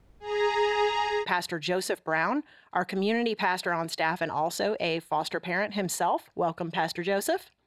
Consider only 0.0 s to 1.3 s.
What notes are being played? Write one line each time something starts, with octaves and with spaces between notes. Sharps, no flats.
G#4 A#5